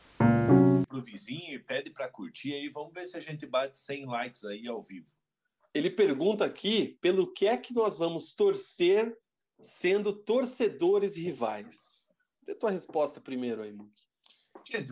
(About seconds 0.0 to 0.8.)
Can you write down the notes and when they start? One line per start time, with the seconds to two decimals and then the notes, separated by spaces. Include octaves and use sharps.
0.20 C#2 A#2
0.48 C3 F#3 C#4 F#4